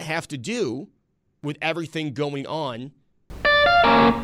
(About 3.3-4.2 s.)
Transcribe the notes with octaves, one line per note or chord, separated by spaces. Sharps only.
D5
F5
A#3 C#4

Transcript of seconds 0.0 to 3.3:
have to do with everything going on